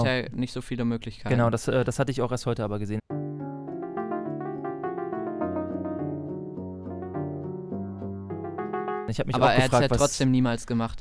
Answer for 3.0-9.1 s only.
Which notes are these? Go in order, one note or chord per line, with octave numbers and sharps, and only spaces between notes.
D3 F4 G4
C#4
F3 E4 F#4
F4 G4
A3 F4 G4
D#4 F4
D3 E4 F#4
F#4
F4 G4
C#4
F4 G4
F3 F#4 G#4
F4 G4
A3 E4 F#4
D#4 F4
F#2 D#4 F4
C#4 D#4
F#2 D4 E4
D#4 F4
D3 F#4 G#4
F#3
F#2
F#2 F4
F#4
D3 F4 G4
F#3
G2
G2
E3 F#4 G#4
F4 G4
G#3 F#4 G#4
F#4 G#4
F#4 G#4